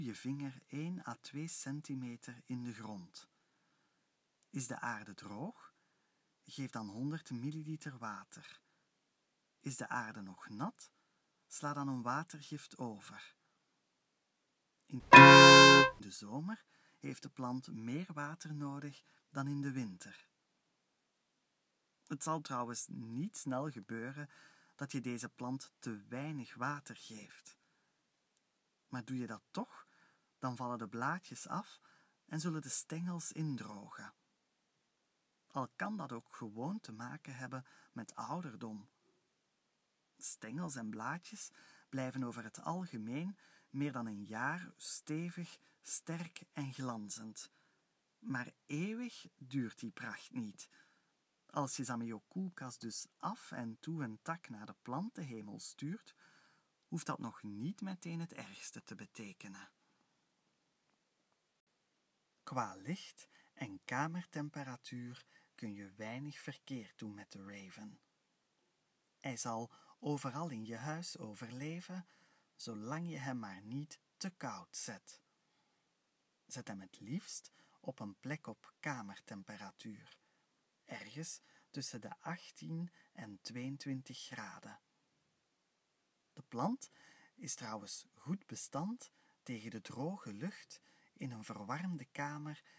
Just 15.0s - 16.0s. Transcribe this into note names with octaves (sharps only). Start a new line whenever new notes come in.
C#3 F3 C5 B5 A6 D#7